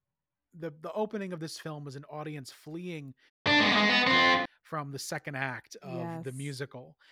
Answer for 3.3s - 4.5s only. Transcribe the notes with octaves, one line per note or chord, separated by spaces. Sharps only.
D4
G#3 B3
G#3 A#3
B3
C4 F4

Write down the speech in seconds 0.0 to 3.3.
the the opening of this film is an audience fleeing